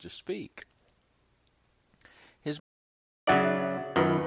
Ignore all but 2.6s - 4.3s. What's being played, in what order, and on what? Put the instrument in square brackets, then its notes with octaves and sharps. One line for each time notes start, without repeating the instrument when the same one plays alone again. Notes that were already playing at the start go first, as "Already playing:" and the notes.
[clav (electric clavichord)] C#3 F#3 D5 [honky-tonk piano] E5 F#5 A6
[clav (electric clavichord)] F#2 D#3 [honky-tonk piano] F4 B4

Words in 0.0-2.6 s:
to speak. His